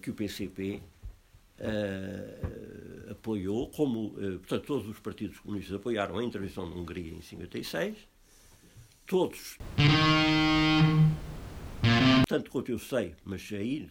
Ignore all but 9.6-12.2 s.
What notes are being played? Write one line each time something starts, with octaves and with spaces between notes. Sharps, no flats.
D3
D#3
A#2
C3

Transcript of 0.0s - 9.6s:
que o PCP uh, eh, apoiou, como uh, portanto, todos os partidos comunistas apoiaram a intervenção na Hungria em 56, todos,